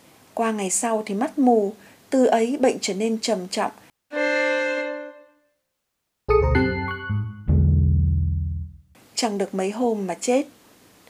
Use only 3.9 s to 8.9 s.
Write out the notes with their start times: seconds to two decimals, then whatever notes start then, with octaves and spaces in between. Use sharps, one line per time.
4.13 D4 C5
6.29 A#1 G#4 A4 A5 D#6 C#7
6.40 D2 B2 C5 A#5
6.55 F#2 C4 G4 A5 F#6 C7
6.88 C#6 F#6
7.10 G#2
7.48 B1 E2 D3 G#3